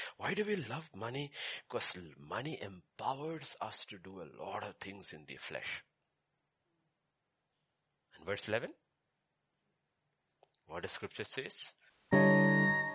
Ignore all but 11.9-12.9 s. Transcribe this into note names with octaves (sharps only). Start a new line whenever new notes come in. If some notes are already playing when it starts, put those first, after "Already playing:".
D3 G3 D4 E4 C#5 D#5 A5 A#5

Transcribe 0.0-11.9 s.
why do we love money? Because money empowers us to do a lot of things in the flesh. Verse 11, what the scripture says?